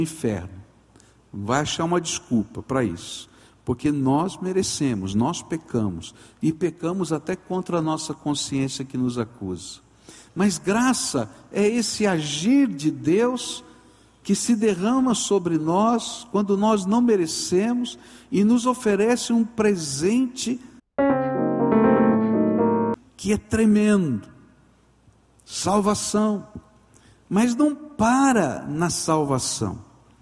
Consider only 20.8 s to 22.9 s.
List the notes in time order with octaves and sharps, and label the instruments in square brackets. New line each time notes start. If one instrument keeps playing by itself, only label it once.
[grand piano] C#4
[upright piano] C#3 [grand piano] C4
[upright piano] F#3 A#3 D#4
[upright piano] C#3 [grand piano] A#3
[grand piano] A3
[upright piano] F#3 A#3 D#4 [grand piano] C4
[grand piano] A3
[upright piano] A2
F#3 A#3 D#4
[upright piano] A2 [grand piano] A#3